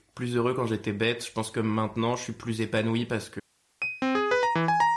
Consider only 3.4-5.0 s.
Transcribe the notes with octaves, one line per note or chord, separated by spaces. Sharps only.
D#7
C4
G#4
B4
A#5
E3
G#5
A#5